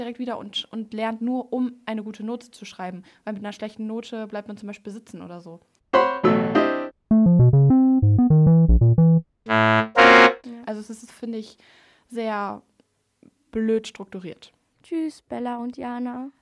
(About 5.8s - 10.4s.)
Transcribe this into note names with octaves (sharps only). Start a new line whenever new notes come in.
C4 C5 C#5 F#5 B5 C6
A1 B2 F#3 A3 E6
C4 D4 E4 G4 C5 D#5
A3
F3
B2
C#3
C4
G#2
B3
D#3
E3
A#1
A#2
E3
A2
A#3 C4 C#4 F4 F#4 A#4